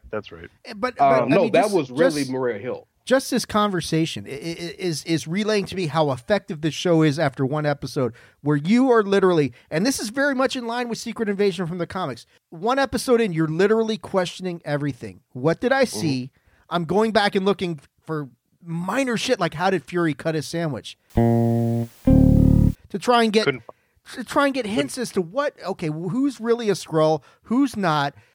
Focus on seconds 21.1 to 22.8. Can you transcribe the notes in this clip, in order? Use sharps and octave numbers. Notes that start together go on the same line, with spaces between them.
A#2
D1 C4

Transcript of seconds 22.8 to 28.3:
To try and get Couldn't to try and get hints as to what okay who's really a Skrull who's not.